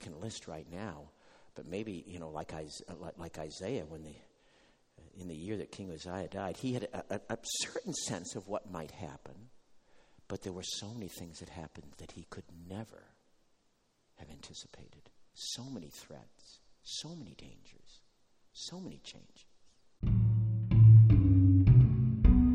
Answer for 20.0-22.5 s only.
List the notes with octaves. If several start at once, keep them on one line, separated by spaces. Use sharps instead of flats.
A2 F#3
A2
G2 C#4
B2
A3
F#3 B3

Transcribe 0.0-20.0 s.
can list right now. But maybe, you know, like, like Isaiah, when the, in the year that King Uzziah died, he had a, a, a certain sense of what might happen. But there were so many things that happened that he could never have anticipated. So many threats, so many dangers, so many changes.